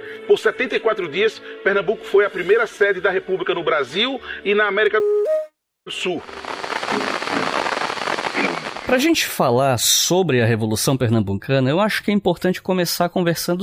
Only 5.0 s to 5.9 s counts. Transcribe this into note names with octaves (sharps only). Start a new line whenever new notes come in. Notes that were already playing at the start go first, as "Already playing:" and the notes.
Already playing: G#4
D#5